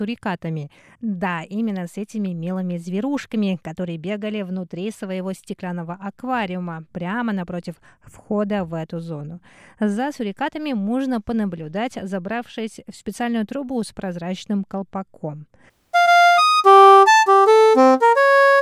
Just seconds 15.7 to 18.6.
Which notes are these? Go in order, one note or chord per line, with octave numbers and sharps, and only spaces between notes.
F5
F5
D#6
G4
A5
G4
A4
C4
A#4
C#5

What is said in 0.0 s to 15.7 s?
урикатами. Да, именно с этими милыми зверушками, которые бегали внутри своего стеклянного аквариума, прямо напротив входа в эту зону. За сурикатами можно понаблюдать, забравшись в специальную трубу с прозрачным колпаком.